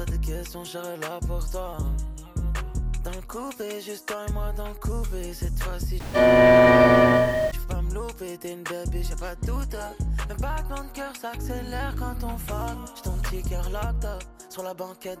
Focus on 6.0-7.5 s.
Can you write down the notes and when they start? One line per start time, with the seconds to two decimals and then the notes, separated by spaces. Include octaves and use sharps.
6.15 F2 B2 D5 D#5